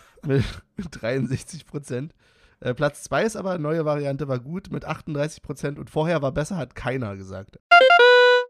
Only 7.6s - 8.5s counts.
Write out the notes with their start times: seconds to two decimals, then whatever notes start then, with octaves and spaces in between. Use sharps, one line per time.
7.71 F5
7.80 C5
7.90 F5
7.99 B4